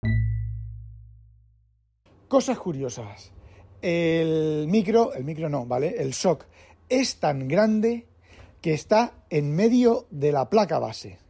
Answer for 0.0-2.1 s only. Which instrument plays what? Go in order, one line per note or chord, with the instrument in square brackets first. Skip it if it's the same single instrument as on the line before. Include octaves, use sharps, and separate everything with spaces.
[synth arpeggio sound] A#1 A2 B6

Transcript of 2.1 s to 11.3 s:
Cosas curiosas. El micro, el micro no, ¿vale? El shock es tan grande que está en medio de la placa base.